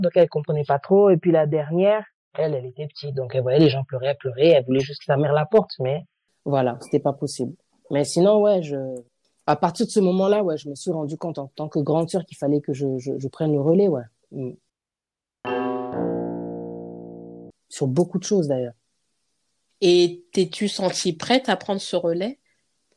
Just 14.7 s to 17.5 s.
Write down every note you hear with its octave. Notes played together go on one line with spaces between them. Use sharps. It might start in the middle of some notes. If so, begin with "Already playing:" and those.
B2 C4 G4 B4
A#1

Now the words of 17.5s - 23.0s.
sur beaucoup de choses d'ailleurs. Et t'es-tu sentie prête à prendre ce relais?